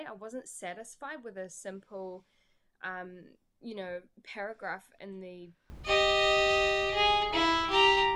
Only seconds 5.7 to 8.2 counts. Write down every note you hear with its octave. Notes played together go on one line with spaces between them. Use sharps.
G4 D#5
G#4
E4
G4 A#5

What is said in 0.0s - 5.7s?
I wasn't satisfied with a simple, um, you know, paragraph in the